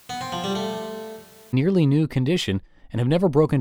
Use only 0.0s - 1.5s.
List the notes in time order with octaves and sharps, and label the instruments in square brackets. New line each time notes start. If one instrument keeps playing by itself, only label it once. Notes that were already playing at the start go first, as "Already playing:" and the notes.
[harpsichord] B3
C4
F3
G3
A3